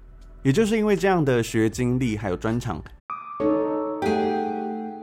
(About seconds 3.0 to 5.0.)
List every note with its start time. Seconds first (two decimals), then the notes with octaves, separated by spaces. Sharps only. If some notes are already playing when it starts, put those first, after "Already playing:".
3.10 D6 D#6
3.40 D#4 A4 C#5
4.02 A3 G4 G#4 F#5 G5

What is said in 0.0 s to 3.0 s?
也就是因为这样的学经历还有专长，